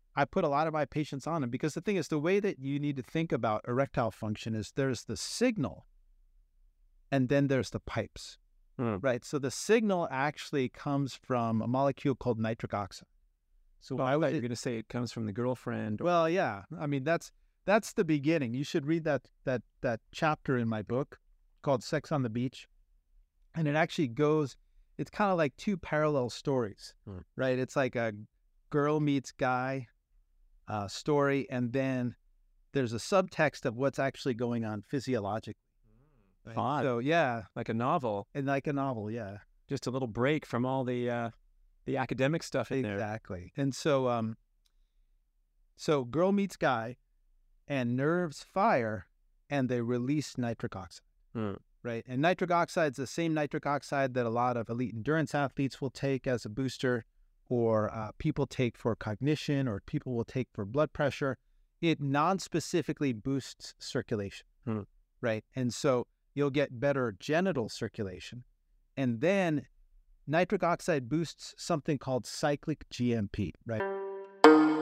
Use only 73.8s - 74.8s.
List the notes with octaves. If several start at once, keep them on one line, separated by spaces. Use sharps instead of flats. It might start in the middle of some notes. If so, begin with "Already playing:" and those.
Already playing: G3
D#3